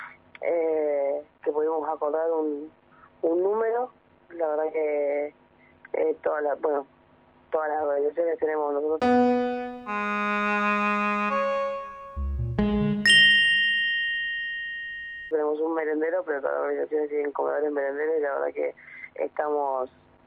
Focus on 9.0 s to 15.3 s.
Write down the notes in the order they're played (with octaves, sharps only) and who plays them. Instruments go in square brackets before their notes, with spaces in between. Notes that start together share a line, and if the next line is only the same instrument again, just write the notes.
[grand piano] B3
[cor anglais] G#3
C#5
[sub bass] C#2
A#2
[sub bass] A#1 [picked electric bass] G#3
[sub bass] D3
[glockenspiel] A#6 F7 G7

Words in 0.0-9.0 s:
eh, que pudimos acordar un, un número. La verdad que eh, todas las, bueno, todas las organizaciones tenemos, nosotros